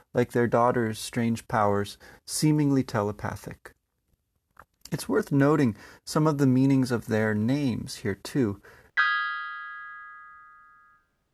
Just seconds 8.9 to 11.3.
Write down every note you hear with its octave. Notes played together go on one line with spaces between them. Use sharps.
D#6 F6 G6 G#6 B6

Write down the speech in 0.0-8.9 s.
like their daughter's strange powers, seemingly telepathic. It's worth noting some of the meanings of their names here too.